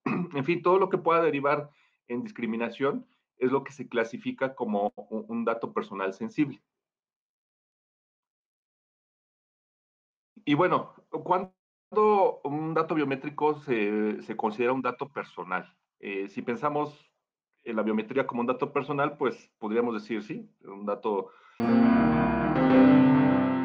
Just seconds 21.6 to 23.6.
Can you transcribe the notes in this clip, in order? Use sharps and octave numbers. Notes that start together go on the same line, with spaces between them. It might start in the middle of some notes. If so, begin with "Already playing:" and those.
Already playing: A#2 A#3
C3
C2
D#3
C2
C2
D#3
C3
G2 C3 C4
D3
D3
G2
F3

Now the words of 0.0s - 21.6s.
en fin, todo lo que pueda derivar en discriminación es lo que se clasifica como un, dato personal sensible. Y bueno, ¿cuándo un dato biométrico se, considera un dato personal? Eh, si pensamos la biometría como un dato personal, pues podríamos decir sí, un dato,